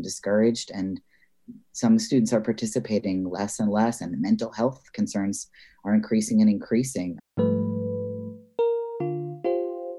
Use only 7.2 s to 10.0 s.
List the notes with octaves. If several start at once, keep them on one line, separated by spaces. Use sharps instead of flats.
G#2 F3 G3 A3 B4
A#4
D3 F4
F4 G4 C5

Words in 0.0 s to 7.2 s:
discouraged, and some students are participating less and less, and mental health concerns are increasing and increasing.